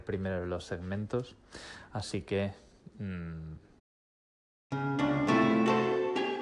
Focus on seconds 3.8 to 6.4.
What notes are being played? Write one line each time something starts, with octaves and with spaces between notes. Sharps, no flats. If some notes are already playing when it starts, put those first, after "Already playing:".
C#3
C#2 D4
C3 A3 E4 F4
F#4 A4 C5
G4 G#5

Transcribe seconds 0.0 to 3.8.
primero de los segmentos. Así que mmm,